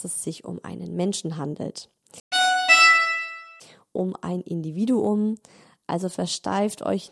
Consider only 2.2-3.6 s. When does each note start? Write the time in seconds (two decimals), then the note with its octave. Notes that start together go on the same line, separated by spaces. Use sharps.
2.33 F#5
2.69 E5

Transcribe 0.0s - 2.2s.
es sich um einen Menschen handelt,